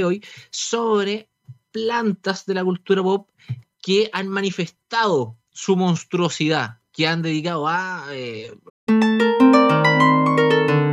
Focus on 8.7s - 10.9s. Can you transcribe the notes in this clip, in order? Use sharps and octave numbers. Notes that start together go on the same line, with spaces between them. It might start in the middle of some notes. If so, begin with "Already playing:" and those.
A3
A5
A#4
C4
D5
D#3
B5
C6
C#6
A#4
A4
D3